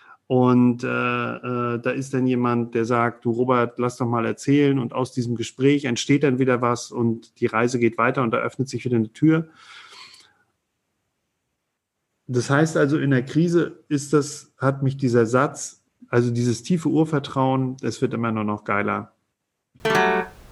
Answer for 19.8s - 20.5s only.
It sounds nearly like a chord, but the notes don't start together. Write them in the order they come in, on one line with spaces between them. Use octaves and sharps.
A3 G3 F#3